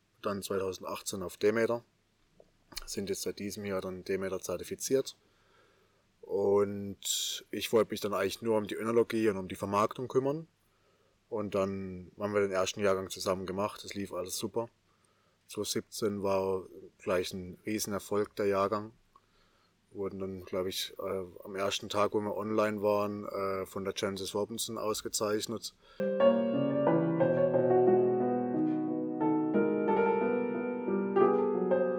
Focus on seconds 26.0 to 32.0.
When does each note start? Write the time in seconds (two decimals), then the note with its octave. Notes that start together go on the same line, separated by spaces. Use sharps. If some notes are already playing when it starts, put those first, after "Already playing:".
Already playing: G3 C5
26.20 A#3 C#5
26.53 C#3 D5
26.70 D5
26.87 E3 B4
27.20 B2 C5
27.37 C#5
27.54 B2 C5
27.70 F#4
27.87 G#3 F#4
28.20 B3
28.54 D#3
28.88 B3
29.21 D#3 A4
29.54 G#3 A#4
29.87 G3 A4
29.96 A#4
30.06 A4
30.21 B3
30.55 B3
30.88 G3
31.16 G4
31.21 B3 G#4
31.38 A4
31.54 F#3
31.71 C5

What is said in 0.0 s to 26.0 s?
dann 2018 auf Demeter. Sind jetzt seit diesem Jahr dann Demeter zertifiziert. Und ich wollte mich dann eigentlich nur um die Önologie und um die Vermarktung kümmern. Und dann haben wir den ersten Jahrgang zusammen gemacht. Es lief alles super. 2017 war gleich ein Riesenerfolg der Jahrgang. Wurden dann, glaube ich, äh, am ersten Tag, wo wir online waren, äh, von der Jancis Robinson ausgezeichnet